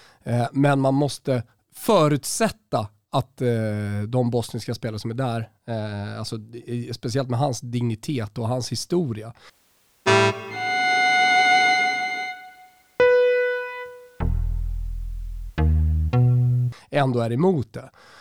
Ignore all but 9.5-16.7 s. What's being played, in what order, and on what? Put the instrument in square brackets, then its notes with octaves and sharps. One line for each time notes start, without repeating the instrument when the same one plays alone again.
[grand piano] A2 [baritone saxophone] G3
[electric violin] F#5 C7
[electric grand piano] B4
[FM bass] E1
D#2
B2